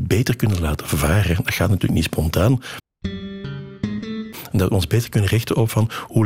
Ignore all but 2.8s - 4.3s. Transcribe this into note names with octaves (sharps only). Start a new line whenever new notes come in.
F#2 G3
C#3
G#2 G#3
A3